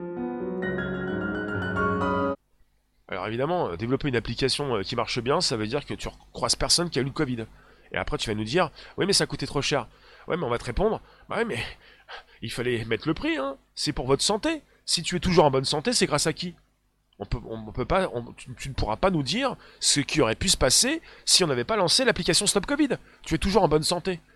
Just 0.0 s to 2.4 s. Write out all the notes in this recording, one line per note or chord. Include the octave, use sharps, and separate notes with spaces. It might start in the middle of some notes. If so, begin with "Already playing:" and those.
Already playing: F3
B3
F#3
C#2 F#6 A#6
F6 G#6
F#3
F6
G#2 F#6
F6
G#3 F#6
F6
F#2
F#6
G#3 C#6 F6
C#4 B5 D#6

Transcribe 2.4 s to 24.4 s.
Alors évidemment, euh, développer une application euh, qui marche bien, ça veut dire que tu croises personne qui a eu le Covid. Et après, tu vas nous dire, oui, mais ça coûtait trop cher. Ouais, mais on va te répondre, bah ouais, mais il fallait mettre le prix, hein. C'est pour votre santé. Si tu es toujours en bonne santé, c'est grâce à qui? On peut, on peut pas, tu, ne pourras pas nous dire ce qui aurait pu se passer si on n'avait pas lancé l'application Stop Covid. Tu es toujours en bonne santé.